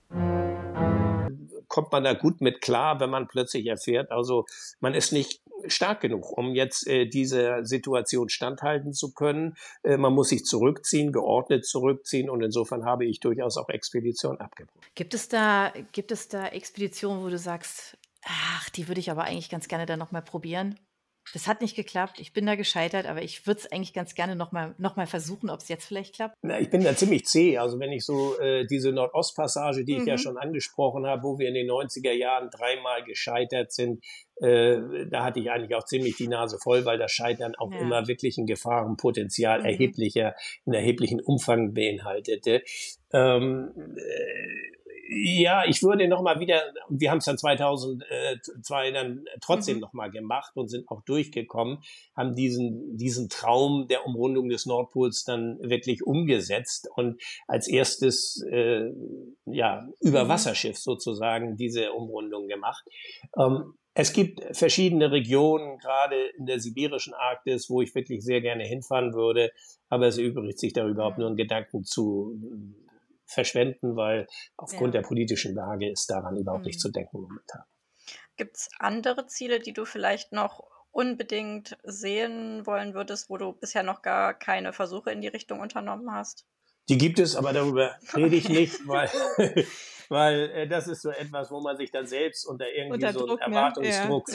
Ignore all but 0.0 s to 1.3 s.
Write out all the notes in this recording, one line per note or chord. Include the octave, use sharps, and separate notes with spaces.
F#2 F3
F2 G#2 E3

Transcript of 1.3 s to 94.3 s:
kommt man da gut mit klar, wenn man plötzlich erfährt, also man ist nicht stark genug, um jetzt äh, diese Situation standhalten zu können. Äh, man muss sich zurückziehen, geordnet zurückziehen und insofern habe ich durchaus auch Expeditionen abgebrochen. Gibt es da, gibt es da Expeditionen, wo du sagst, ach, die würde ich aber eigentlich ganz gerne dann nochmal probieren? Das hat nicht geklappt. Ich bin da gescheitert, aber ich würde es eigentlich ganz gerne nochmal noch mal versuchen, ob es jetzt vielleicht klappt. Na, ich bin da ziemlich zäh. Also wenn ich so äh, diese Nordostpassage, die mhm. ich ja mhm. schon angesprochen habe, wo wir in den 90er Jahren dreimal gescheitert sind, äh, da hatte ich eigentlich auch ziemlich die Nase voll, weil das Scheitern auch ja. immer wirklich ein Gefahrenpotenzial mhm. erheblicher, in erheblichen Umfang beinhaltete. Ähm, äh, ja, ich würde noch mal wieder, wir haben es dann 2002 dann trotzdem mhm. noch mal gemacht und sind auch durchgekommen, haben diesen, diesen Traum der Umrundung des Nordpols dann wirklich umgesetzt und als erstes, äh, ja, Überwasserschiff mhm. sozusagen diese Umrundung gemacht. Ähm, es gibt verschiedene Regionen, gerade in der sibirischen Arktis, wo ich wirklich sehr gerne hinfahren würde, aber es übrigt sich da überhaupt nur einen Gedanken zu verschwenden, weil aufgrund ja. der politischen Lage ist daran überhaupt mhm. nicht zu denken momentan. Gibt es andere Ziele, die du vielleicht noch unbedingt sehen wollen würdest, wo du bisher noch gar keine Versuche in die Richtung unternommen hast? Die gibt es, aber darüber rede ich nicht, weil, weil äh, das ist so etwas, wo man sich dann selbst unter irgendwie unter so einen ne? Erwartungsdruck ne?